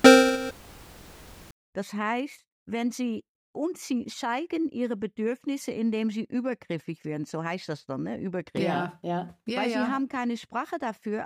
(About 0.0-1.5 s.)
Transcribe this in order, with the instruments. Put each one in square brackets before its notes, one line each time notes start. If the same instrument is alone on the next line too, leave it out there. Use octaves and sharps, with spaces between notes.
[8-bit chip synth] C4 A#4 C5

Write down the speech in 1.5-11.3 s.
das heißt, wenn sie und sie zeigen ihre Bedürfnisse, indem sie übergriffig werden. So heißt das dann, ne? Übergriffig. Ja, ja. Weil ja, sie haben keine Sprache dafür.